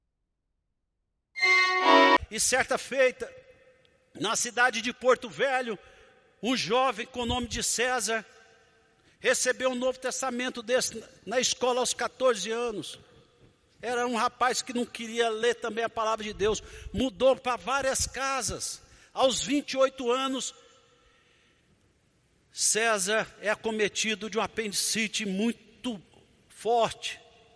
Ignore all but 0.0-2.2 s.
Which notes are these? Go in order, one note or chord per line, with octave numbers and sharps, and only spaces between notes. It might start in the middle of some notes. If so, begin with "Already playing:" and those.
F#4 A#6 C7
C#4 D#4 E4 F#4 A#4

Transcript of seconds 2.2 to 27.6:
E certa feita, na cidade de Porto Velho, um jovem com o nome de César recebeu um Novo Testamento desse na escola aos 14 anos. Era um rapaz que não queria ler também a palavra de Deus, mudou para várias casas. Aos 28 anos, César é acometido de um apendicite muito forte,